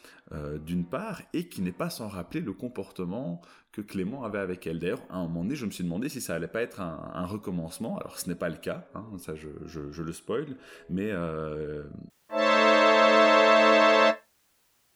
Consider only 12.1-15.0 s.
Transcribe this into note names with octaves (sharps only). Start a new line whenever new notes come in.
A3 D#4 C5 C#5 E5 A5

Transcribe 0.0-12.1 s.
euh, d'une part, et qui n'est pas sans rappeler le comportement que Clément avait avec elle. D'ailleurs, à un moment donné, je me suis demandé si ça allait pas être un, recommencement. Alors, ce n'est pas le cas, hein, ça je, le spoil, mais euh,